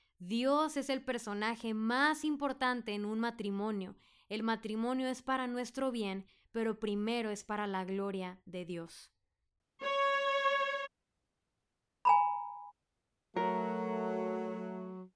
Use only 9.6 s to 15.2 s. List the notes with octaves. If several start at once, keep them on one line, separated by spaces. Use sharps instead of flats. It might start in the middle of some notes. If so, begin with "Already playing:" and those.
C#5
G#5 A#5 B5
F#3 A3 A#4